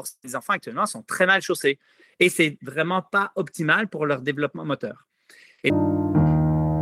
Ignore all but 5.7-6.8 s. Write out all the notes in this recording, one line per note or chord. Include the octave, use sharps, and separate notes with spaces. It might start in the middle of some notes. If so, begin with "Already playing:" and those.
Already playing: G2 D#3 D4 D#4 F4
D#2 D#3